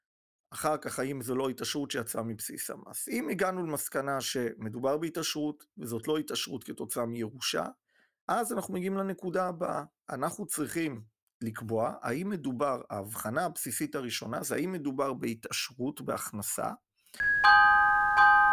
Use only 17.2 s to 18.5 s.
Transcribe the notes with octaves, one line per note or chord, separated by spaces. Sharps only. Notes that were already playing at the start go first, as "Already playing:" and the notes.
Already playing: G#6
G#5 C6 D#6 G6
G#5 C6 D#6 G6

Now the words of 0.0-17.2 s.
אחר כך האם זו לא התעשרות שיצאה מבסיס המס. אם הגענו למסקנה שמדובר בהתעשרות, וזאת לא התעשרות כתוצאה מירושה, אז אנחנו מגיעים לנקודה הבאה, אנחנו צריכים לקבוע האם מדובר, ההבחנה הבסיסית הראשונה זה האם מדובר בהתעשרות, בהכנסה,